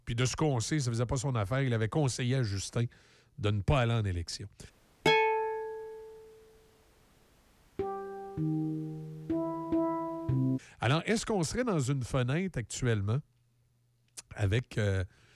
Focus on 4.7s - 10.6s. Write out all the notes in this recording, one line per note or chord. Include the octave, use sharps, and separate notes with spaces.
A4 G#5
G4
D#3
E4
E4
C3